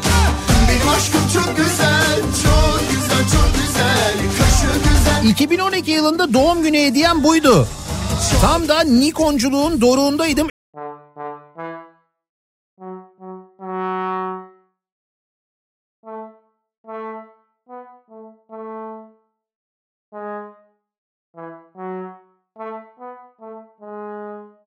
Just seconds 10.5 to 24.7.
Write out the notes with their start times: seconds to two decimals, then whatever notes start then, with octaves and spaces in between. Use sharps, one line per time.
10.76 D3
11.16 D3
11.57 E3
12.80 F#3
13.20 F#3
13.61 F#3
16.05 A3
16.87 A3
17.69 B3
18.10 A3
18.51 A3
20.13 G#3
21.35 E3
21.77 F#3
22.58 A3
22.99 B3
23.40 A3
23.80 G#3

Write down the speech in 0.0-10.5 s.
Benim aşkım çok güzel, çok güzel, çok güzel. Kaşı güzel. 2012 yılında doğum günü hediyem buydu. Tam da Nikonculuğun doruğundaydım.